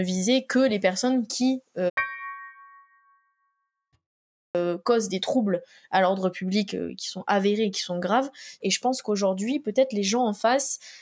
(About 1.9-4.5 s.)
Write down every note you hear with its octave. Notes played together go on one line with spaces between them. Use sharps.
C#6 G6 A#6 C#7 D7